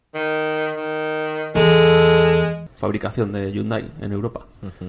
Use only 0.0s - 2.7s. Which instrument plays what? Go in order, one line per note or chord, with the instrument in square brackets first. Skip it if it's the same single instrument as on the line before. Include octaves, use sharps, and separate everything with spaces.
[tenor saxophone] D#3
D#3
[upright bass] E2 [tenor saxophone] G#3 [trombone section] A4